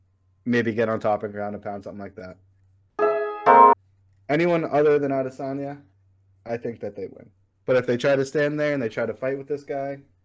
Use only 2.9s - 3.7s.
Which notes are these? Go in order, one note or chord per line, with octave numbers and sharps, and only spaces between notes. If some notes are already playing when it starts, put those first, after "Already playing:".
G#4 E5
G#3 A#3 C4 A4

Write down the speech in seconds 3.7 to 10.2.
Anyone other than Adesanya, I think that they win. But if they try to stand there and they try to fight with this guy,